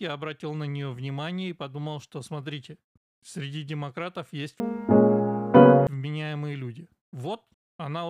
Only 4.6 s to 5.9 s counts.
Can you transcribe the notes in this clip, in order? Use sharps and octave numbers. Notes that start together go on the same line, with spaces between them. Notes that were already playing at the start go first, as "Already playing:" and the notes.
Already playing: G#3 A#3
A#2 G#3 C#4
C#3 F#3 A#3 B3 C#4 B4